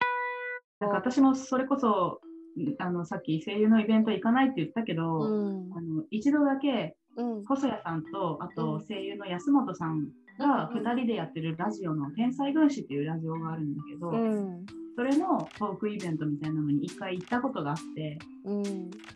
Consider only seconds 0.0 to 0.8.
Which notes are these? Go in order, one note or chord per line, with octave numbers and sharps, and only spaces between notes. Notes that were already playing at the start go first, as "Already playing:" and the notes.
B4